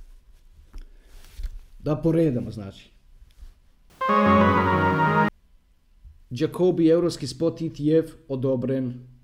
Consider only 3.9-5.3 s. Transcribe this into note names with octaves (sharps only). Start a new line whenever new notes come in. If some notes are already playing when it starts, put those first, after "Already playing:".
C5
G#3 C#5
F#2 C#5
F#2 B4
F#2 A#4
D#3
D#3
G#3